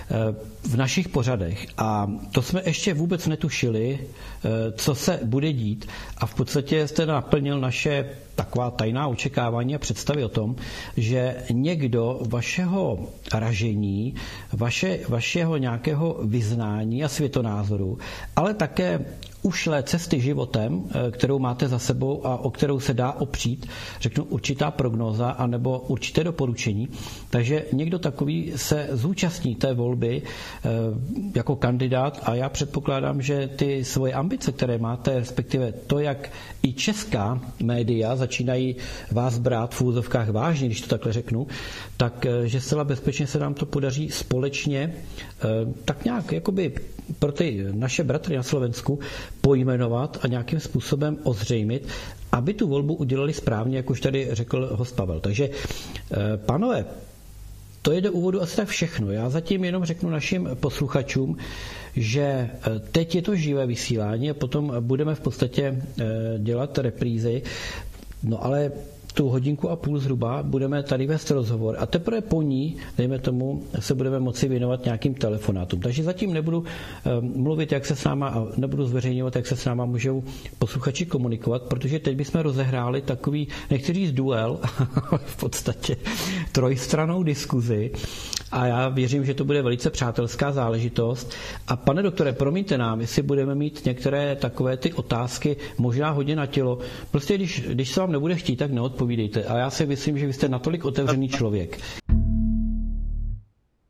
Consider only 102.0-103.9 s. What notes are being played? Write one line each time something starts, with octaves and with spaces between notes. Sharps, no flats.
D1 A2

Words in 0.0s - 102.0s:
v našich pořadech a to jsme ještě vůbec netušili, co se bude dít a v podstatě jste naplnil naše taková tajná očekávání a představy o tom, že někdo vašeho ražení, vaše, vašeho nějakého vyznání a světonázoru, ale také ušlé cesty životem, eh, kterou máte za sebou a o kterou se dá opřít, řeknu určitá prognóza anebo určité doporučení. Takže někdo takový se zúčastní té volby eh, jako kandidát a já předpokládám, že ty svoje ambice, které máte, respektive to, jak i česká média začínají vás brát v úzovkách vážně, když to takhle řeknu, tak eh, že zcela bezpečně se nám to podaří společně tak nějak jakoby pro ty naše bratry na Slovensku pojmenovat a nějakým způsobem ozřejmit, aby tu volbu udělali správně, jak už tady řekl host Pavel. Takže, eh, panové, to je do úvodu asi tak všechno. Já zatím jenom řeknu našim posluchačům, že eh, teď je to živé vysílání a potom budeme v podstatě eh, dělat reprízy. No ale tu hodinku a půl zhruba budeme tady vést rozhovor a teprve po ní, dejme tomu, se budeme moci věnovat nějakým telefonátům. Takže zatím nebudu um, mluvit, jak se s náma, a nebudu zveřejňovat, jak se s náma můžou posluchači komunikovat, protože teď bychom rozehráli takový, nechci říct duel, v podstatě trojstranou diskuzi a já věřím, že to bude velice přátelská záležitost. A pane doktore, promiňte nám, jestli budeme mít některé takové ty otázky možná hodně na tělo. Prostě když, když se vám nebude chtít, tak neodpovídejte. A já si myslím, že vy jste natolik otevřený člověk,